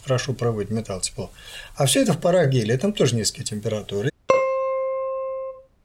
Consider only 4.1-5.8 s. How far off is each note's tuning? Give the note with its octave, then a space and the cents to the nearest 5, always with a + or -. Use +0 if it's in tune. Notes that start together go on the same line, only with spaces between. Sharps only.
C5 +20